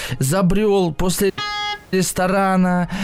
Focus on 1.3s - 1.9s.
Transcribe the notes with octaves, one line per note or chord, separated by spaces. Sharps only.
G#4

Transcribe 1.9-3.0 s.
ресторана